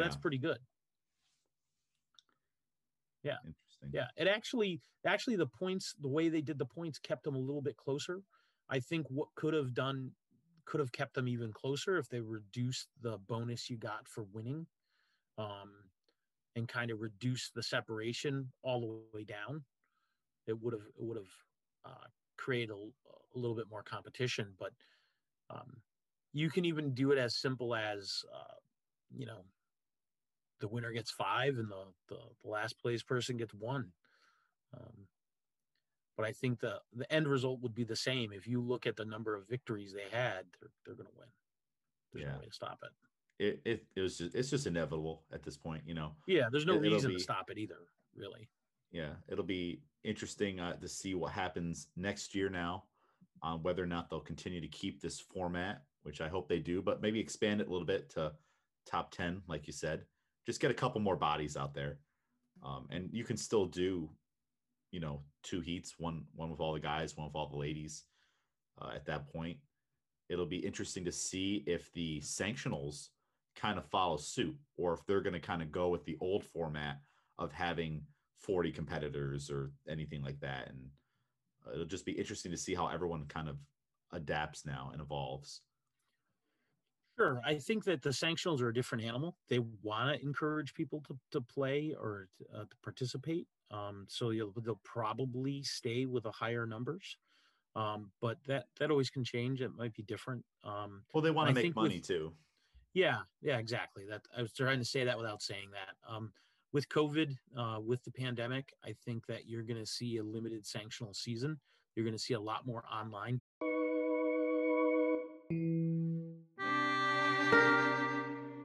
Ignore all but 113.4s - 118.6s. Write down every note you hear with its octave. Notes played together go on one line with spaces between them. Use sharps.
D#4 B4 C#6
E3
C3 D4 G4
A#4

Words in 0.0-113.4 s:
that's pretty good. Yeah. Interesting. Yeah. It actually, actually, the points, the way they did the points kept them a little bit closer. I think what could have done, could have kept them even closer if they reduced the bonus you got for winning um, and kind of reduced the separation all the way down. It would have, it would have uh, created a, a, little bit more competition. But um, you can even do it as simple as, uh, you know, the winner gets five and the, the, the last place person gets one. Um, but I think the the end result would be the same. If you look at the number of victories they had, they're they're going to win. There's yeah. no way to stop it. It, it it was just it's just inevitable at this point, you know. Yeah, there's no it, reason be, to stop it either, really. Yeah, it'll be interesting uh, to see what happens next year now, um, whether or not they'll continue to keep this format, which I hope they do, but maybe expand it a little bit to top ten, like you said just get a couple more bodies out there. Um, and you can still do, you know, two heats, one one with all the guys, one with all the ladies. Uh, at that point, it'll be interesting to see if the sanctionals kind of follow suit, or if they're going to kind of go with the old format of having 40 competitors or anything like that. And uh, it'll just be interesting to see how everyone kind of adapts now and evolves. Sure. I think that the sanctionals are a different animal. They want to encourage people to, to play or to, uh, to participate. Um, so they'll probably stay with the higher numbers. Um, but that that always can change. It might be different. Um, well, they want to make money with, too. Yeah, yeah, exactly. That I was trying to say that without saying that. Um, with COVID, uh, with the pandemic, I think that you're going to see a limited sanctional season. You're going to see a lot more online